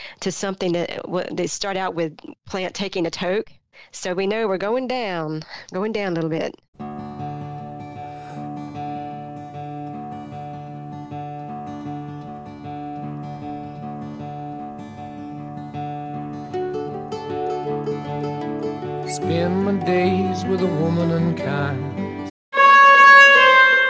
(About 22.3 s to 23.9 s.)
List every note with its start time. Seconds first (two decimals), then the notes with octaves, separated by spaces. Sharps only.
22.55 C#5
22.96 C#5
23.38 C5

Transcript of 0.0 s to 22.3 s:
to something that they start out with Plant taking a toke. So we know we're going down, going down a little bit. Spend my days with a woman unkind.